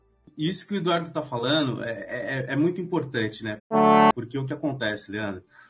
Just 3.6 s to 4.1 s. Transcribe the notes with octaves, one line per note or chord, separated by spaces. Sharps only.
D3 F#3 A3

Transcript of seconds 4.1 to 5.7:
Porque o que acontece, Leandro?